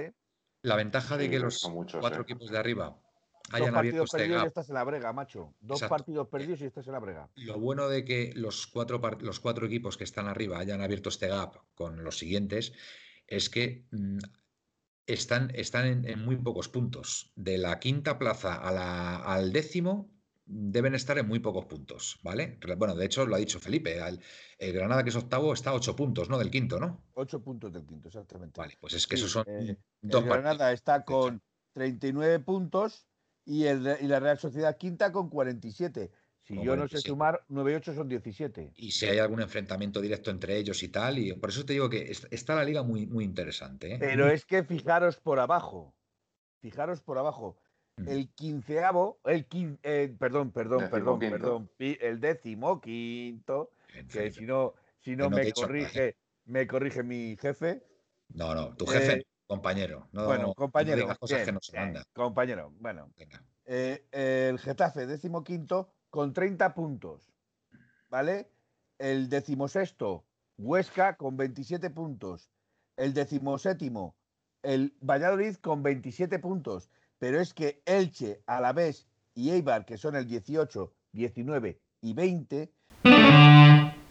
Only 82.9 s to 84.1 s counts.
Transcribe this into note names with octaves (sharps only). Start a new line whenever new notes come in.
B3
D4
A3
C#4
D3